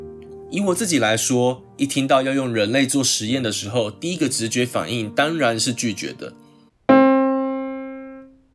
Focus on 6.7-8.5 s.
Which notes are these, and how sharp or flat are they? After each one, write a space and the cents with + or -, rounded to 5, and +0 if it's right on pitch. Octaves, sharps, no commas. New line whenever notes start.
C4 +30